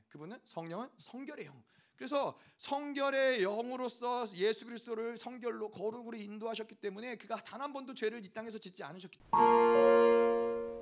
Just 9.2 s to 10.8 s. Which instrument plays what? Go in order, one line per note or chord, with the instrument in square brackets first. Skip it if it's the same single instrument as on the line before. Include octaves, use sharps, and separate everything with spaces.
[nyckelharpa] A#3 F4 [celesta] A5 A#5 C#6
[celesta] C#5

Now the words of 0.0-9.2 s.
그분은 성령은 성결의 영. 그래서 성결의 영으로서 예수 그리스도를 성결로 거룩으로 인도하셨기 때문에 그가 단한 번도 죄를 이 땅에서 짓지 않으셨기